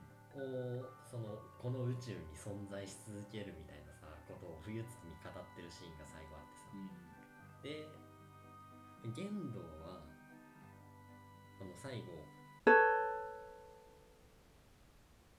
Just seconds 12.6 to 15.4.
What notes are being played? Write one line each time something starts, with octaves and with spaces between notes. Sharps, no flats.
A4 B4 C#5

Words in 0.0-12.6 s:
をそのこの宇宙に存在し続けるみたいなさことを冬月に語ってるシーンが最後あってさ。うん。うんで玄道はこの最後